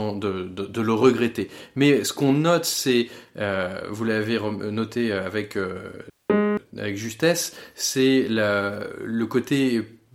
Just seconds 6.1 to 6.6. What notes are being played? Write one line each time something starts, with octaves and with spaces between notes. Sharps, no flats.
G#3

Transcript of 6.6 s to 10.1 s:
avec justesse, c'est le côté